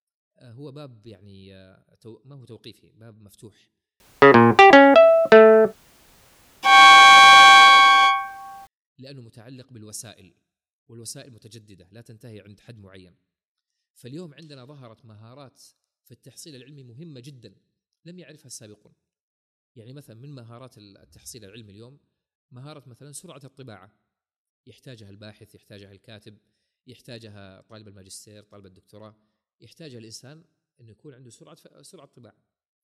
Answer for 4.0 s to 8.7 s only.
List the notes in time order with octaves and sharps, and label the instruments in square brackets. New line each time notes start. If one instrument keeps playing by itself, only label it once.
[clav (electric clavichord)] C#3
A#2
G4
C#4
E5
A3
[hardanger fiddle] G5 C#6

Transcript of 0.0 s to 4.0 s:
آه، هو باب يعني آه، ما هو توقيفي، باب مفتوح